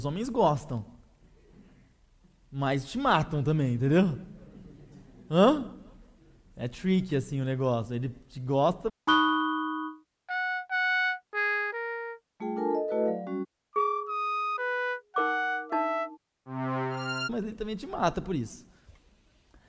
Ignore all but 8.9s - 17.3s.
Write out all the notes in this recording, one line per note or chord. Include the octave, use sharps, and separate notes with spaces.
D#4 B5 C#6 D#6 F#6 G7
F#5
F#5
G#4
A#4
G3 A3 F4 G#4 G5
D4 F4 A4 A#4 G#5 A5
A4 D#5
A3 E4 F#4 A4 B4 D#5
F#3 D5 F5
G3 C#4 F#4
G#4 D6
D#6
B4
D#4 A#4 F#5 D6
D4 D#4 E5 A5
C3
F6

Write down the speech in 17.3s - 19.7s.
mas ele também te mata por isso.